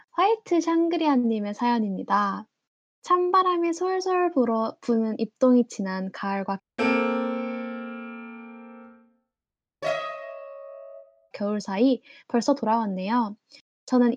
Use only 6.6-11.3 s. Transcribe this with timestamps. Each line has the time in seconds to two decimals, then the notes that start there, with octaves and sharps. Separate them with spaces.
6.78 A#3 C4 A4
9.82 C#5 D#5 E5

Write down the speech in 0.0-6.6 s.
화이트 샹그리아님의 사연입니다. 찬바람이 솔솔 불어 부는 입동이 지난 가을과